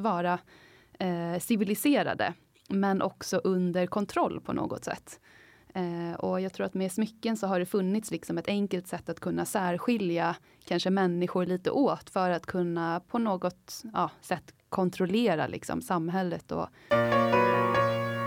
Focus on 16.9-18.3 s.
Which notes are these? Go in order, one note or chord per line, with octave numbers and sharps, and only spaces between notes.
A#2 D5
A#3 C#5
F#3 B4
A#2
A#2 C#5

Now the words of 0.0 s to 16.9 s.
vara eh, civiliserade men också under kontroll på något sätt. Eh, och jag tror att med smycken så har det funnits liksom ett enkelt sätt att kunna särskilja kanske människor lite åt för att kunna på något ja, sätt kontrollera liksom samhället och